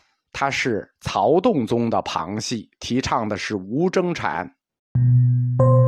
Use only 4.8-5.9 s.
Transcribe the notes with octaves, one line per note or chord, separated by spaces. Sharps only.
B2
B2 C5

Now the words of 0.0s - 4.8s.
他是曹洞宗的旁系，提倡的是无争禅。